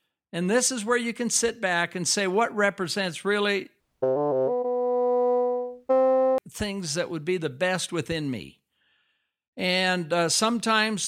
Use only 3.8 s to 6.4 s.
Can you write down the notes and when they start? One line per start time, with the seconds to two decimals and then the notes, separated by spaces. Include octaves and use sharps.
4.02 C3
4.17 D3
4.32 C3
4.49 B3
4.64 B3
5.90 C4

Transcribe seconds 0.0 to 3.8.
And this is where you can sit back and say, what represents really